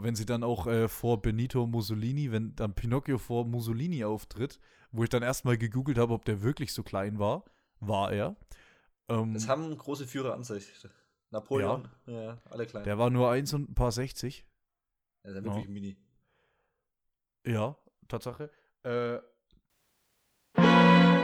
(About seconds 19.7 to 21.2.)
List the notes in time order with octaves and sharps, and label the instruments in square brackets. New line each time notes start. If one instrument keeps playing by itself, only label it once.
[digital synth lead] F3 [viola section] A#3 C#4 B4